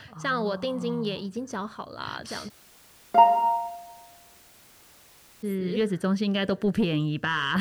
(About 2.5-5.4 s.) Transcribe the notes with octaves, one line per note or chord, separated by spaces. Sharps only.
F5 A#5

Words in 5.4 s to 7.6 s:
是月子中心应该都不便宜吧？